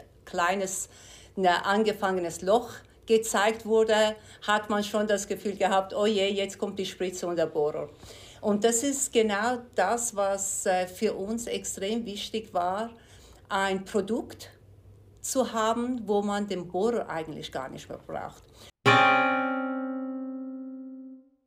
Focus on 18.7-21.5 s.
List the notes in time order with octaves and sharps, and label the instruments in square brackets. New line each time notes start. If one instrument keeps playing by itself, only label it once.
[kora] C4 C#4 D5 D#5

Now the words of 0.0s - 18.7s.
kleines na, angefangenes Loch gezeigt wurde, hat man schon das Gefühl gehabt, oh je, jetzt kommt die Spritze und der Bohrer. Und das ist genau das, was äh, für uns extrem wichtig war, ein Produkt zu haben, wo man den Bohrer eigentlich gar nicht mehr braucht.